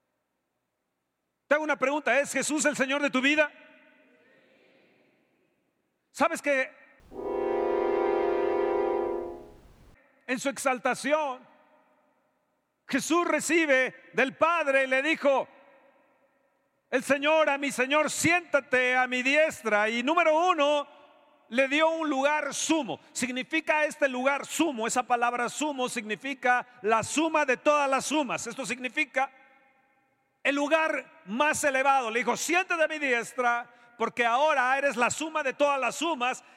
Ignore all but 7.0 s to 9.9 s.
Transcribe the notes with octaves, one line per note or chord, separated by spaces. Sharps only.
B3 C4 D#4 F4 G4 G#4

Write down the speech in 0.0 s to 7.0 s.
Te hago una pregunta, ¿es Jesús el Señor de tu vida? ¿Sabes que